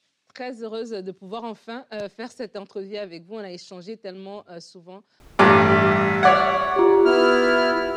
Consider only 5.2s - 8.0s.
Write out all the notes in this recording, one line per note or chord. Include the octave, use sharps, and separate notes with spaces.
A1 G2 E5 D6
C#5 D5 F#5 G#6
F4 G4
B3 E4 F6